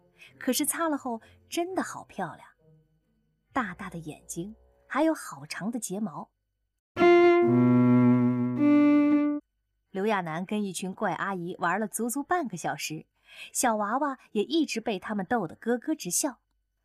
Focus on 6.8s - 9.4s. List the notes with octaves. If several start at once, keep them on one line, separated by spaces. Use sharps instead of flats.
F4
B2
D4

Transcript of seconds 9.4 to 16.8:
刘亚楠跟一群怪阿姨玩了足足半个小时，小娃娃也一直被他们逗得咯咯直笑。